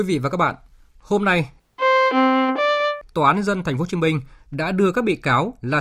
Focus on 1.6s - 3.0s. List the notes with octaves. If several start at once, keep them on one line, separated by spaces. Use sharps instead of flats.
C5
C4
D5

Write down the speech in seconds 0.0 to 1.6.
vị và các bạn, hôm nay